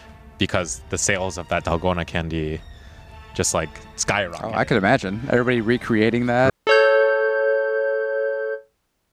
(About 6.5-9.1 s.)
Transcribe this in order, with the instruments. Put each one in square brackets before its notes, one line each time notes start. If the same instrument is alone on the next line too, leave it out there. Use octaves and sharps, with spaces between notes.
[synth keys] A4 C#5 G6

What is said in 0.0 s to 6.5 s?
because the sales of that dalgona candy just like skyrocketed. Oh, I could imagine everybody recreating that.